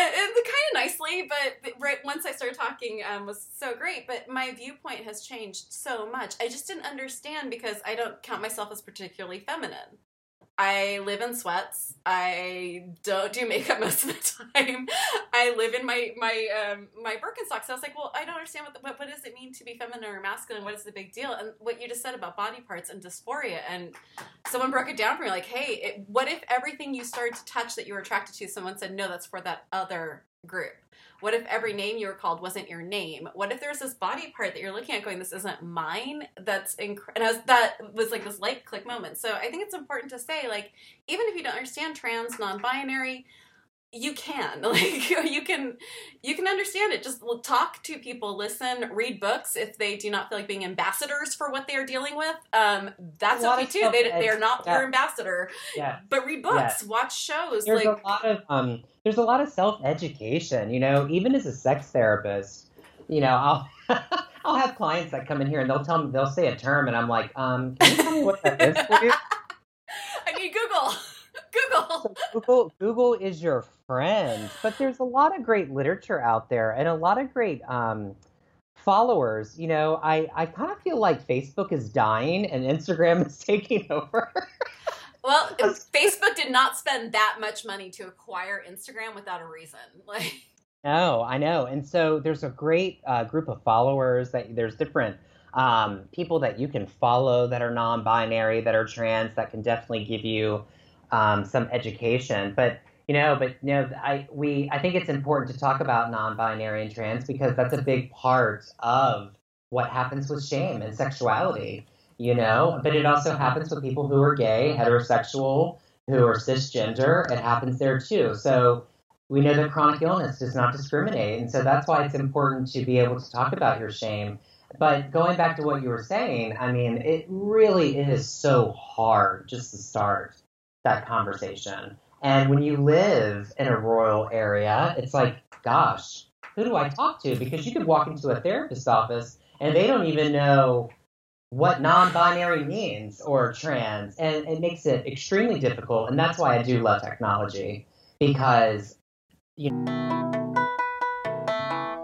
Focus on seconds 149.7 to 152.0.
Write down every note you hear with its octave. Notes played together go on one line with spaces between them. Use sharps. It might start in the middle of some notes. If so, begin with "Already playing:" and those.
Already playing: B2 D#3
A3
E4
A3
B4
B4
B4
B2 D#3 A3
A3
C#3
E3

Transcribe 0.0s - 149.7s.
kind of nicely, but right once I started talking um, was so great. But my viewpoint has changed so much. I just didn't understand because I don't count myself as particularly feminine. I live in sweats. I don't do makeup most of the time. I live in my my um, my Birkenstocks. So I was like, well, I don't understand what, the, what what does it mean to be feminine or masculine? What is the big deal? And what you just said about body parts and dysphoria, and someone broke it down for me, like, hey, it, what if everything you started to touch that you were attracted to, someone said, no, that's for that other group. What if every name you were called wasn't your name? What if there's this body part that you're looking at going, this isn't mine? That's inc- and was, that was like this light click moment. So I think it's important to say, like, even if you don't understand trans, non-binary, you can like you can you can understand it. Just talk to people listen read books if they do not feel like being ambassadors for what they are dealing with. Um that's okay too. They, they are not yeah. your ambassador yeah. but read books watch shows there's like a lot of um there's a lot of self-education you know even as a sex therapist you know i'll i'll have clients that come in here and they'll tell me they'll say a term and i'm like um can you tell me what that is please i need google Google. So Google Google is your friend, but there's a lot of great literature out there and a lot of great um, followers. You know, I I kind of feel like Facebook is dying and Instagram is taking over. well, Facebook did not spend that much money to acquire Instagram without a reason. Like. No, I know, and so there's a great uh, group of followers that there's different um, people that you can follow that are non-binary, that are trans, that can definitely give you um, some education. But you know, but you know, I we I think it's important to talk about non-binary and trans because that's a big part of what happens with shame and sexuality. You know, but it also happens with people who are gay, heterosexual, who are cisgender. It happens there too. So we know that chronic illness does not discriminate, and so that's why it's important to be able to talk about your shame. But going back to what you were saying, I mean, it really is so hard just to start that conversation. And when you live in a rural area, it's like, gosh, who do I talk to? Because you could walk into a therapist's office and they don't even know what non binary means or trans. And it makes it extremely difficult. And that's why I do love technology because, you